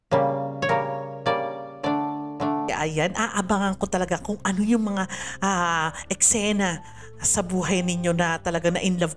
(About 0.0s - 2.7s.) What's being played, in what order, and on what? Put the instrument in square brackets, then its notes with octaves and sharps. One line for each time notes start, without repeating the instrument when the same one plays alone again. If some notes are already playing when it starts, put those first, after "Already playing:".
[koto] C#3 G3 A#3
C#5
C#3 G3 A#3 A#4
C#3 G3 A#3 D5
D3 A3 D4 D5
D3 A3 D4